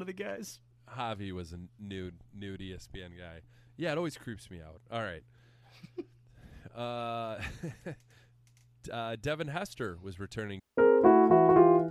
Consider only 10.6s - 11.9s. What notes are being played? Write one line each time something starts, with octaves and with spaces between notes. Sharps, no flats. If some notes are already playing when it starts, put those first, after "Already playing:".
C4 G#4 A#4
A3 E4 F#4
E3 E4 F#4
F#4
E3 F4 G4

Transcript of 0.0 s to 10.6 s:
of the guys. Javi was a nude nude ESPN guy. Yeah, it always creeps me out. All right. uh, uh, Devin Hester was returning